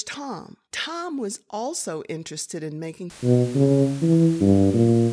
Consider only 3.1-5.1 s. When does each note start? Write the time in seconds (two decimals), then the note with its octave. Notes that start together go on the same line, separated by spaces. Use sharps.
3.23 B2
3.55 C#3
4.02 E3
4.41 G2
4.73 A#2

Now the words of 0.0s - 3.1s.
Tom. Tom was also interested in making